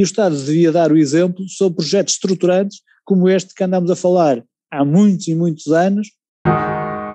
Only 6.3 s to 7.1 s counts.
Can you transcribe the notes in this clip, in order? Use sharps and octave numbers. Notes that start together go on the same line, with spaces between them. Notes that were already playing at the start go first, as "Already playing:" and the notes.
D#3 G#3 D#4 F#4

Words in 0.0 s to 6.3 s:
o Estado devia dar o exemplo sobre projetos estruturantes como este que andamos a falar há muitos e muitos anos